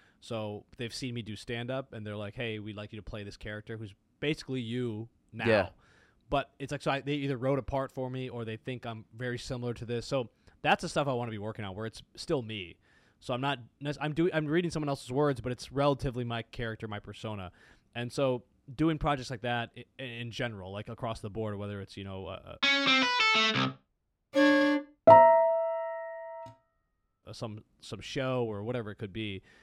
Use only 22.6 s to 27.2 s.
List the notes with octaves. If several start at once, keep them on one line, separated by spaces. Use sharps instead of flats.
C#4
C4
B4
A4
A3
C2
D4 C#5
E5 A#5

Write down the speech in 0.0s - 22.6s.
So they've seen me do stand up, and they're like, "Hey, we'd like you to play this character who's basically you now." Yeah. But it's like so I, they either wrote a part for me or they think I'm very similar to this. So that's the stuff I want to be working on, where it's still me. So I'm not. I'm doing. I'm reading someone else's words, but it's relatively my character, my persona, and so doing projects like that in, general, like across the board, whether it's you know uh,